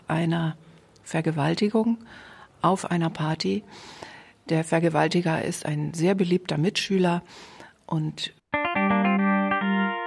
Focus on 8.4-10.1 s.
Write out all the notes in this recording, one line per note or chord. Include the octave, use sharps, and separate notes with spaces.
D4
F4
G3 D4 G4
A#3 D4
C4 F4
D4 G4
G4
G3 F4 A#4